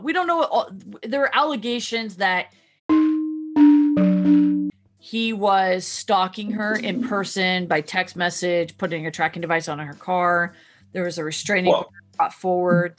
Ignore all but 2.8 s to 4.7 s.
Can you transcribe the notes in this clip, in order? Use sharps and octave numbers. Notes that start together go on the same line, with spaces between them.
D#4
D4
F#3
D4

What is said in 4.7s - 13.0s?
he was stalking her in person by text message putting a tracking device on her car. There was a restraining order brought forward.